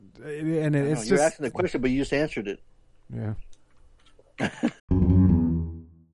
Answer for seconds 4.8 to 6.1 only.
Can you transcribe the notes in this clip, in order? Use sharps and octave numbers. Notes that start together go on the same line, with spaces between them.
F#2
F2
F#2
E2